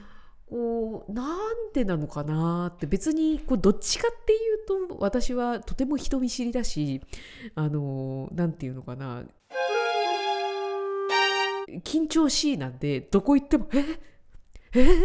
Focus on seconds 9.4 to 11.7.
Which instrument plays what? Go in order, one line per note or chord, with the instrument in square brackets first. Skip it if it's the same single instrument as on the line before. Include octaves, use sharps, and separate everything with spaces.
[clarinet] C5 [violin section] F5 G#5
[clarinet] G#4
A#4
G#4
F4
G4
[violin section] G5 A#5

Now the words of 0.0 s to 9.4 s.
こうなんでなのかなって別にこうどっちかっていうと私はとても人見知りだしあのなんていうのかな